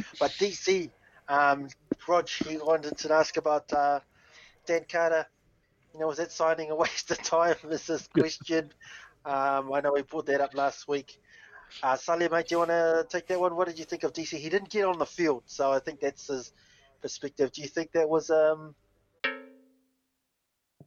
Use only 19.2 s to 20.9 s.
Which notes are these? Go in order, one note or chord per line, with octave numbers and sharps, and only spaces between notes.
C4 A4 A#4 C#5